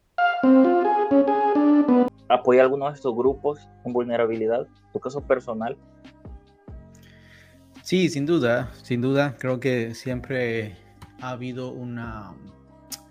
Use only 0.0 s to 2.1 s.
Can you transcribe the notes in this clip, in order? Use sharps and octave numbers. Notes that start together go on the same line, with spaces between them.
F5
C4
F4
G#4
C#4
G#4
D4
B3